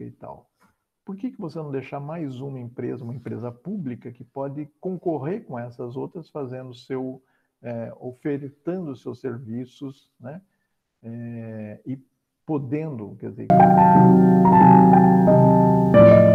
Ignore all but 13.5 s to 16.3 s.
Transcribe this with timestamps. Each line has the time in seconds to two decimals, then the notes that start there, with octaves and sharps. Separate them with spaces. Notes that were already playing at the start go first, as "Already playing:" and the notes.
Already playing: C3 D#3 F#3 D#5 F5
13.60 G5
13.77 A5
13.94 C3 D#3 F#3
14.45 A#5
14.52 A5
14.60 C3 D#3 F#3 G#5
14.93 G5
15.27 C3 D#3 F#3 D#5
15.94 A2 F3 D5
16.11 D#5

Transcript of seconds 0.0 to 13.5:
e tal por que, que você não deixar mais uma empresa, uma empresa pública, que pode concorrer com essas outras, fazendo seu, é, ofertando seus serviços, né? É, e podendo, quer dizer,